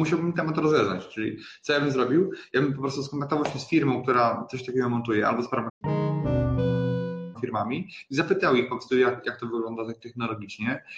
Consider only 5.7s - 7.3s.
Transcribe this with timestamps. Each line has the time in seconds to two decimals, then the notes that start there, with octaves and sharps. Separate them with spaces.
5.84 D3 F3 G#3 D#4 A#4 A#5
6.23 G#1 D#2 B2 C4 D4 F#4
6.57 F3 B4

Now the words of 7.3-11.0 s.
firmami i zapytał ich po prostu, jak, jak to wygląda tak technologicznie